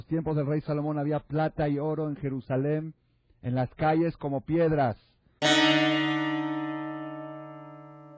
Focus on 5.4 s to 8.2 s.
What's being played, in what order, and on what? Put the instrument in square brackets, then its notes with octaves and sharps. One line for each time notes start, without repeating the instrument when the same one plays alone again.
[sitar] D3 D#4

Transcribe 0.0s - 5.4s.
tiempos del rey Salomón había plata y oro en Jerusalén, en las calles como piedras.